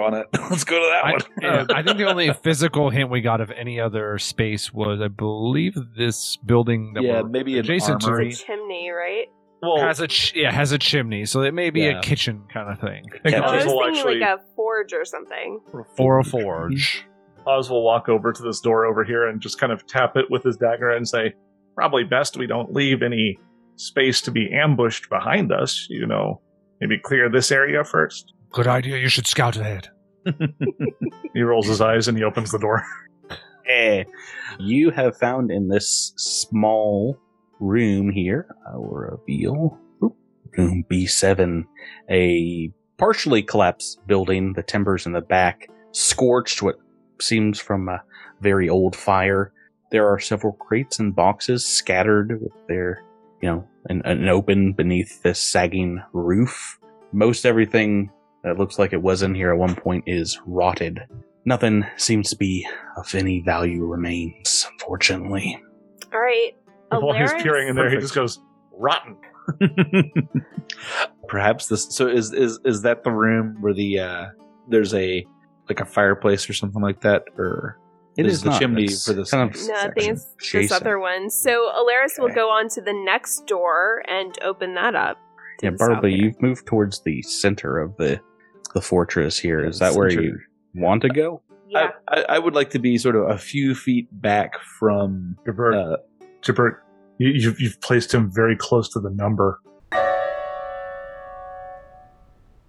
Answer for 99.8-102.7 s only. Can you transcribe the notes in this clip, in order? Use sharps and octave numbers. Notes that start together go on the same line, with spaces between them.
C#5 D5 E5 F#5 D6 A#6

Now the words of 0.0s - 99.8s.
on it. Let's go to that I, one. yeah, I think the only physical hint we got of any other space was, I believe, this building that yeah, we're maybe an adjacent to armory. a chimney, right? Well, has a ch- yeah has a chimney, so it may be Yeah. a kitchen kind of thing I Yeah, I was thinking actually like a forge or something. or a forge. Oz will walk over to this door over here and just kind of tap it with his dagger and say, "Probably best we don't leave any space to be ambushed behind us. You know, maybe clear this area first. Good idea. You should scout ahead. He rolls his eyes and he opens the door. hey, You have found in this small room here, I will reveal room B7, a partially collapsed building, the timbers in the back scorched, what seems from a very old fire. There are several crates and boxes scattered with their, you know, an, an open beneath this sagging roof. Most everything that looks like it was in here at one point is rotted. Nothing seems to be of any value remains, unfortunately. All right. While he's peering in there, he just goes, "Rotten." Perhaps this. So is is is that the room where the uh there's a like a fireplace or something like that, or It This is is the not. chimney for this kind of No, I think it's this other one. So Alaris will go on to the next door and open that up. Yeah, the south Bartleby, you've moved towards the center of the the fortress here. Is that where you want to go? Yeah. I, I I would like to be sort of a few feet back from Jabert, uh, Jabert, you, you've you've placed him very close to the number